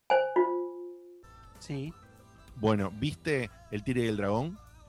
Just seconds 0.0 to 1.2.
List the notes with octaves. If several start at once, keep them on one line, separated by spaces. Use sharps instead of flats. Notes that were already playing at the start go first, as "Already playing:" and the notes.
C5 G#5
F4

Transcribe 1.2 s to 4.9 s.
Sí, Bueno, ¿viste el tigre y el dragón?